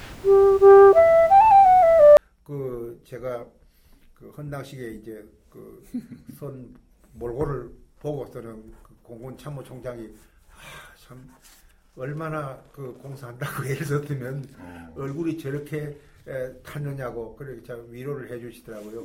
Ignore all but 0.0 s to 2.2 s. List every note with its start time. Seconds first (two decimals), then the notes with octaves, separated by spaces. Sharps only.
0.25 G4
0.60 G4
0.95 E5
1.30 G5
1.41 A5
1.51 G5
1.65 F#5
1.83 E5
1.99 D5